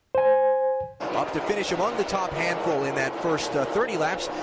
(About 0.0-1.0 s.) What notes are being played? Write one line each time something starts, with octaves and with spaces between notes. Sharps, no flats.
C5 G#5